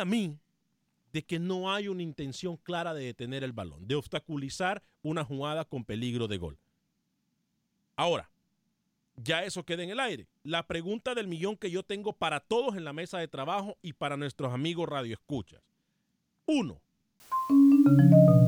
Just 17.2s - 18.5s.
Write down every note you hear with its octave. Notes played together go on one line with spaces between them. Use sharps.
C6
C#4
D4
C#3
F3
D#5
B2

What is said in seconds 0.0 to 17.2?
a mí de que no hay una intención clara de detener el balón, de obstaculizar una jugada con peligro de gol. Ahora, ya eso queda en el aire. La pregunta del millón que yo tengo para todos en la mesa de trabajo y para nuestros amigos radioescuchas. Uno,